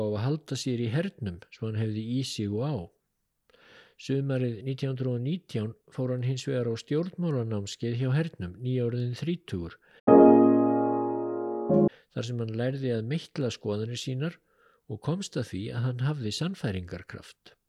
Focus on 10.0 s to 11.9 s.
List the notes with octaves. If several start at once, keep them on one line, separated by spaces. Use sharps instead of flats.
A#2 A#3 C#4 G#4 D#5
D#3 G#3 F4 C#5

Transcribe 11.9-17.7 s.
þar sem hann lærði að mittla skoðanir sínar og komst að því að hann hafði sannfæringarkraft.